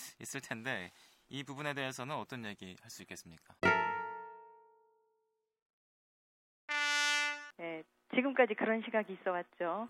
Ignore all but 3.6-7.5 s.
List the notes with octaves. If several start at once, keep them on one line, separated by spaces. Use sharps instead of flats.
A4 A#4 E5
D4